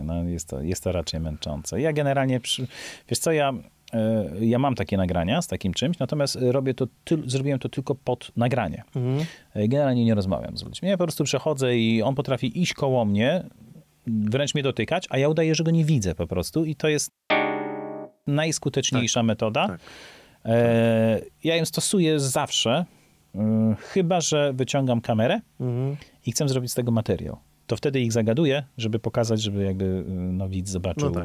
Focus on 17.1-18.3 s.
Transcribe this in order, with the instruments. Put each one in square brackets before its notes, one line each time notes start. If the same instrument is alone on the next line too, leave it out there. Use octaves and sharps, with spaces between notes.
[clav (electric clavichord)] C#3 G#3 D4 D#4 F#4 G4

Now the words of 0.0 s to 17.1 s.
No, jest, to, jest to raczej męczące. Ja generalnie, przy, wiesz co, ja, e, ja mam takie nagrania z takim czymś, natomiast robię to, tyl, zrobiłem to tylko pod nagranie. Mhm. E, Generalnie nie rozmawiam z ludźmi. Ja po prostu przechodzę i on potrafi iść koło mnie, wręcz mnie dotykać, a ja udaję, że go nie widzę po prostu i to jest